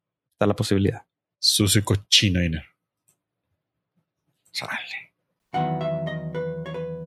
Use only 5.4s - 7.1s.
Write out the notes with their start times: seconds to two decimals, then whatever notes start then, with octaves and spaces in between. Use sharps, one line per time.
5.53 E2 D#3 F#3 B3 E4 F#5
5.81 E5
6.07 D#5
6.35 B4
6.66 C#5
6.74 B4